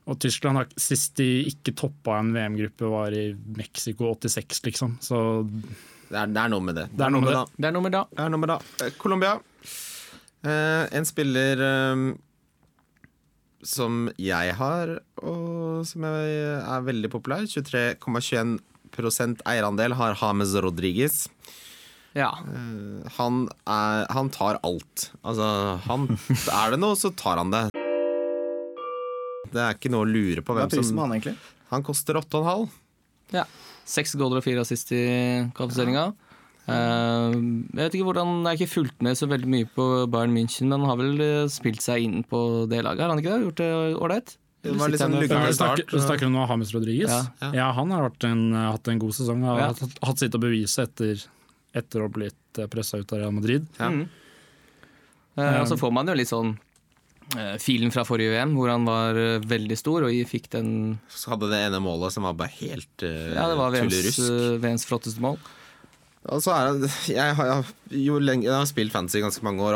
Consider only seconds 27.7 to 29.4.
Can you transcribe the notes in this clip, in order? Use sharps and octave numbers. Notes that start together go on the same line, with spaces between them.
D4 F4 B4 D5 A#5
B4 D6